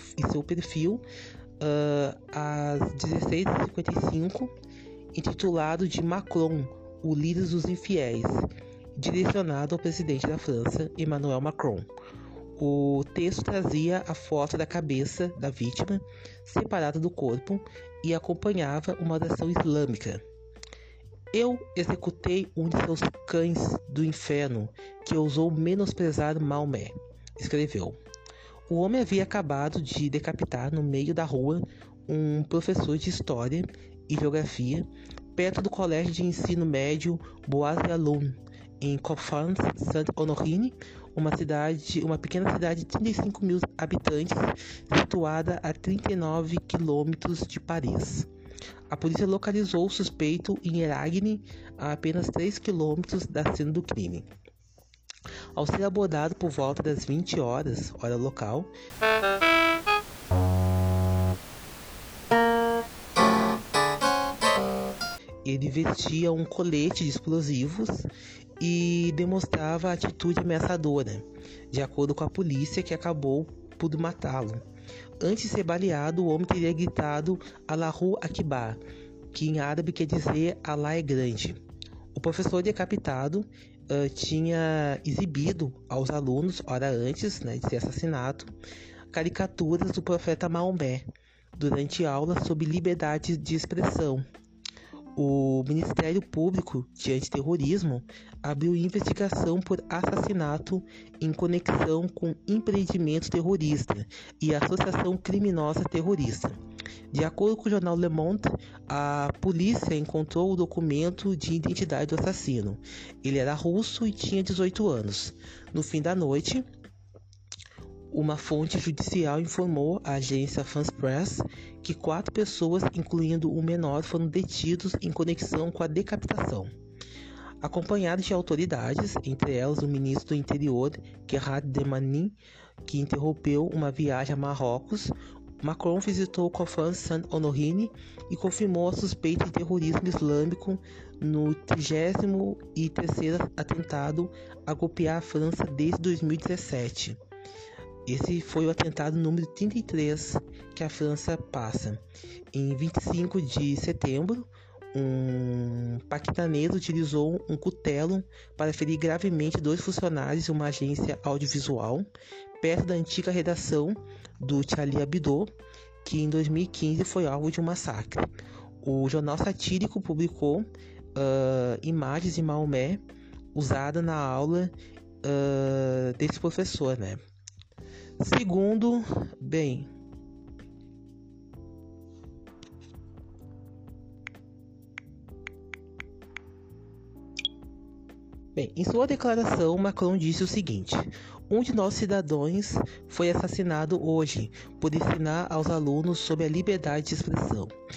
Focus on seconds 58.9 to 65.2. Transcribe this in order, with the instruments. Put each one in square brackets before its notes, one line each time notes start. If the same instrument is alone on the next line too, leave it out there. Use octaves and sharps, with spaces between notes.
[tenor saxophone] A3
G3
E4
G#4
[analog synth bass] F#2
[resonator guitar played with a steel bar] A#3
[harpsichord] F#2 A2 C3 F3 A3 D6
D3 E4 G#4 D5
C#4 C5 F#5 G#5
E4 A4 C5 C#5 D#5 E5
C2
F5